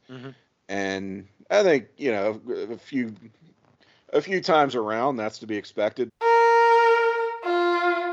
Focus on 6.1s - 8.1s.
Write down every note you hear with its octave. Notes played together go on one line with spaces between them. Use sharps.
A#4
F4